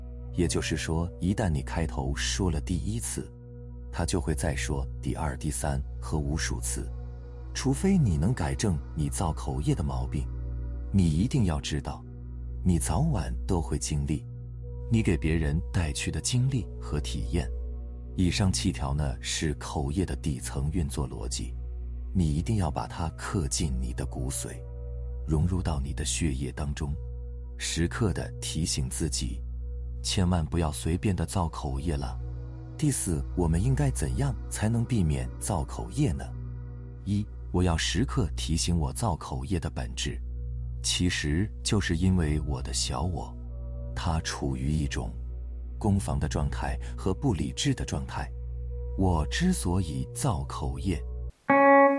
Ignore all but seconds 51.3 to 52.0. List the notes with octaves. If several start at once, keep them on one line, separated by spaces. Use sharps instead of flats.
C#4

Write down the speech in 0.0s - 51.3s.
也就是说，一旦你开头说了第一次。他就会再说第二、第三和无数次，除非你能改正你造口业的毛病。你一定要知道，你早晚都会经历，你给别人带去的经历和体验。以上七条呢是口业的底层运作逻辑，你一定要把它刻进你的骨髓，融入到你的血液当中，时刻的提醒自己，千万不要随便的造口业了。第四，我们应该怎样才能避免造口业呢？一，我要时刻提醒我造口业的本质，其实就是因为我的小我，它处于一种攻防的状态和不理智的状态。我之所以造口业，